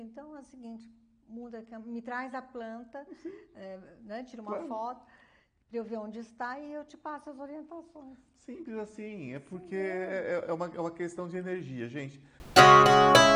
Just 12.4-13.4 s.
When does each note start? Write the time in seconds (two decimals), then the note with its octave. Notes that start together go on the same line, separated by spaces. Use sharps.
12.56 C#3 G#3 F#4
12.86 F#4
13.15 E4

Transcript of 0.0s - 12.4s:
Então é o seguinte, muda, me traz a planta, é, né, tira uma claro. foto para eu ver onde está e eu te passo as orientações. Simples assim, é porque é, é, uma, é uma questão de energia, gente.